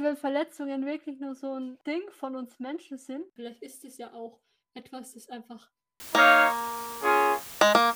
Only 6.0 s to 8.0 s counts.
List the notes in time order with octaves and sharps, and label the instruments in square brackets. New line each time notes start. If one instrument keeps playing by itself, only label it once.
[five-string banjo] A#3 [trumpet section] D#4 C#5 F5
[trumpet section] C#4 F4 G#4
[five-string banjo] G#3
A#3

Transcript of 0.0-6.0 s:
wenn Verletzungen wirklich nur so ein Ding von uns Menschen sind? Vielleicht ist es ja auch etwas, das einfach